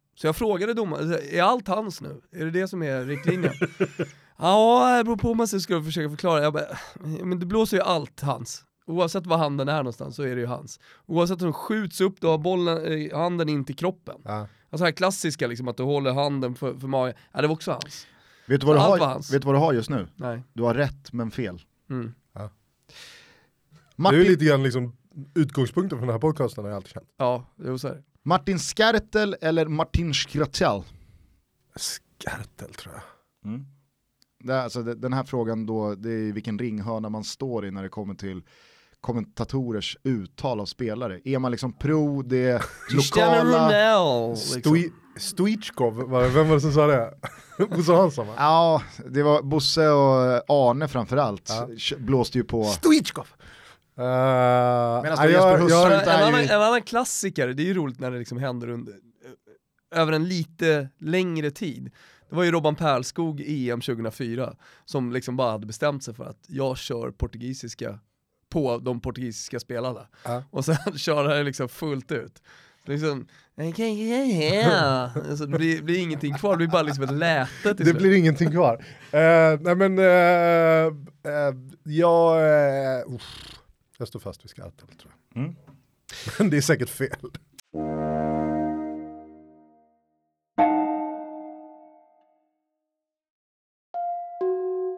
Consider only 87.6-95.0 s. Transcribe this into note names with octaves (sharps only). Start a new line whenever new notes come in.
D#2 D#4 F5
D#4 F5 F#5 A5
F5
F#4